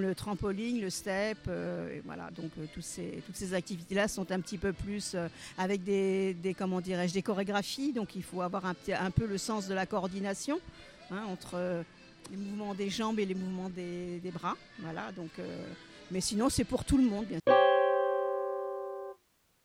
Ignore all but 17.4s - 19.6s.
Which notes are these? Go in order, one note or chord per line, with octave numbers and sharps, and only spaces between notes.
G4 C5 C#5